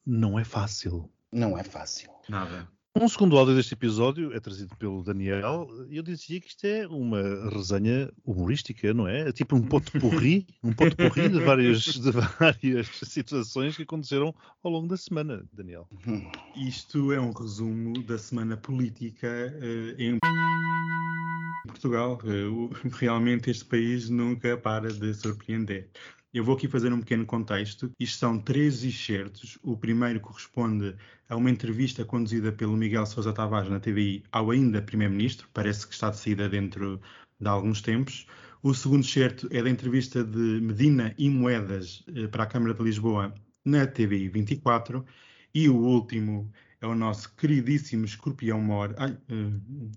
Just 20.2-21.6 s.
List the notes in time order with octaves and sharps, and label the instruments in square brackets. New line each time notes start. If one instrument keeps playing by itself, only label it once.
[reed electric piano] E3 [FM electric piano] B5 F#6 B6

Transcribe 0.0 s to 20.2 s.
não é fácil. Não é fácil. Nada. Um segundo áudio deste episódio é trazido pelo Daniel eu dizia que isto é uma resenha humorística, não é? É tipo um pote porri, um pote porri de várias, de várias situações que aconteceram ao longo da semana, Daniel. Isto é um resumo da semana política eh, em